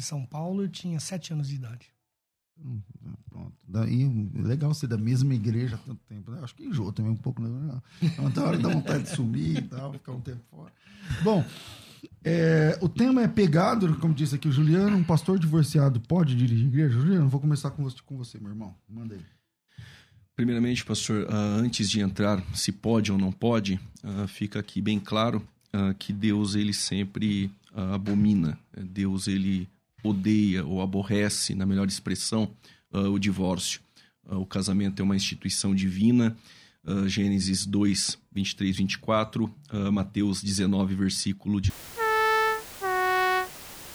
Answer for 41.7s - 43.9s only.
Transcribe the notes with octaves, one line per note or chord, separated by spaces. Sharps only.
A4
F#4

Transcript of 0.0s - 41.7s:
São Paulo, eu tinha sete anos de idade. Hum, pronto. Daí, legal ser da mesma igreja há tanto tempo. Né? Acho que enjoa também um pouco. Né? Então, hora dá vontade de sumir e tal, ficar um tempo fora. Bom, é, o tema é pegado, como disse aqui o Juliano, um pastor divorciado pode dirigir igreja? Juliano, vou começar com você, com você meu irmão. Manda aí. Primeiramente, pastor, uh, antes de entrar, se pode ou não pode, uh, fica aqui bem claro uh, que Deus ele sempre uh, abomina. Deus ele odeia ou aborrece, na melhor expressão, uh, o divórcio. o casamento é uma instituição divina. Gênesis 2, 23, 24, Mateus 19, versículo de